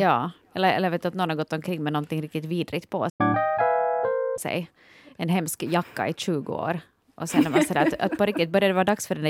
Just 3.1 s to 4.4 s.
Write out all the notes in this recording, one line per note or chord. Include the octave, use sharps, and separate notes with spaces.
A2 F#3 D4 F#5 D6 G#6
D#5 G5
B4 E5 F5 G#5
A#4 C5